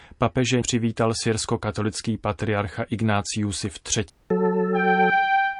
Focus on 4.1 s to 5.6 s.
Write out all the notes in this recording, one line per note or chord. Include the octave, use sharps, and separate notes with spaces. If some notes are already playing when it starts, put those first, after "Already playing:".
F#3 A4
G5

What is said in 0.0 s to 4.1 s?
papeže přivítal syrsko-katolický patriarcha Ignácius III.